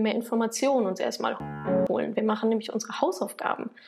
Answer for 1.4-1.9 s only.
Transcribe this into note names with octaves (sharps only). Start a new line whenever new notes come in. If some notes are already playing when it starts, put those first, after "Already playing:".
Already playing: D2
C#3 F#3 A3